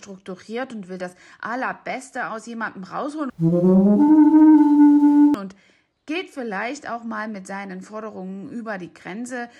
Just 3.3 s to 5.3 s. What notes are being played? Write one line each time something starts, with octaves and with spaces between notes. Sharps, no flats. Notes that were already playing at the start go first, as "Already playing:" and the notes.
E3
F3
F#3
G3
G#3
D4
D#4
D4
D#4
D4
D4
D4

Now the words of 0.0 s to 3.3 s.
strukturiert und will das Allerbeste aus jemandem rausholen